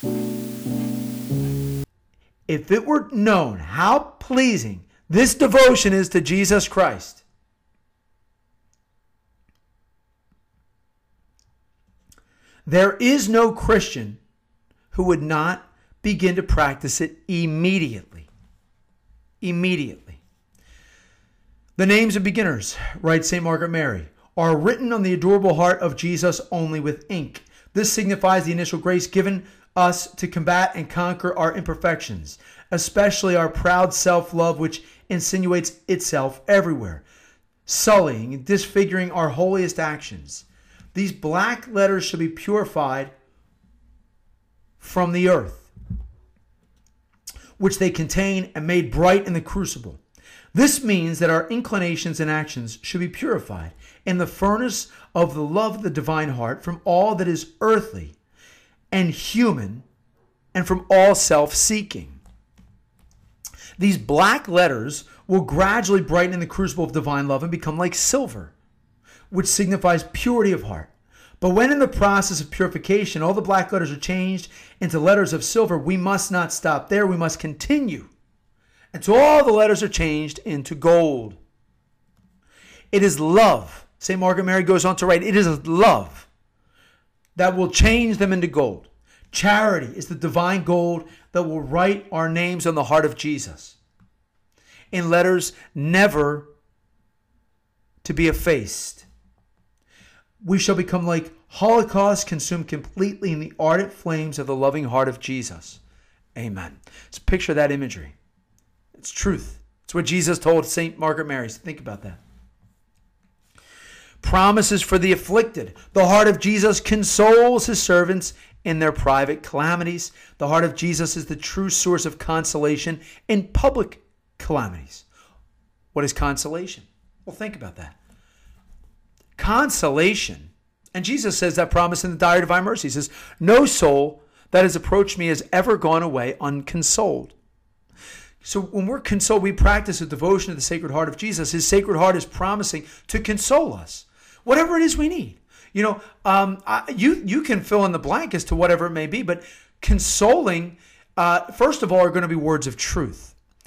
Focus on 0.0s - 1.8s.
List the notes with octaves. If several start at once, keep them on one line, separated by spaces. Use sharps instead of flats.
B2 A3 D4 F#4
B2 A3 D4
C#2 C#3 G#3 C#4